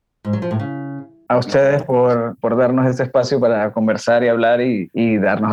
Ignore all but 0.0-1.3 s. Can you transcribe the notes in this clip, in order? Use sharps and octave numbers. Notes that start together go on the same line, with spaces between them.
G#2
F#3
F3
A2
C#3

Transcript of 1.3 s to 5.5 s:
No, a, ustedes por, por, darnos este espacio para conversar y hablar y, y darnos